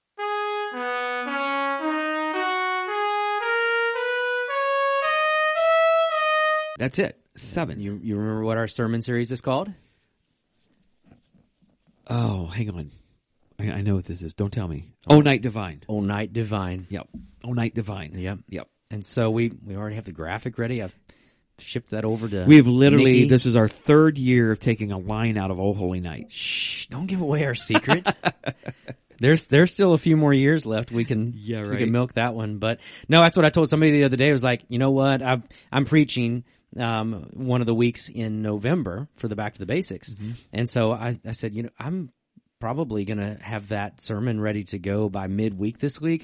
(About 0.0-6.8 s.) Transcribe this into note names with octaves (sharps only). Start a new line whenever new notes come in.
G#4
B3
C#4
D#4
F#4
G#4
A#4
B4
C#5
D#5
E5
D#5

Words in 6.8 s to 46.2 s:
That's it. Seven. you you remember what our sermon series is called? Oh, hang on. I, I know what this is. Don't tell me. Oh, Night Divine. Oh Night Divine. Yep. Oh, Night Divine. Yep. Yep. And so we we already have the graphic ready. I've shipped that over to. We've literally, Nikki. this is our third year of taking a line out of Oh Holy Night. Shh! Don't give away our secret. there's there's still a few more years left. We can Yeah, we right. can milk that one. But no, that's what I told somebody the other day. I was like, you know what? I'm I'm preaching um, one of the weeks in November for the Back to the Basics, Mm-hmm. and so I I said, you know, I'm probably gonna have that sermon ready to go by midweek this week.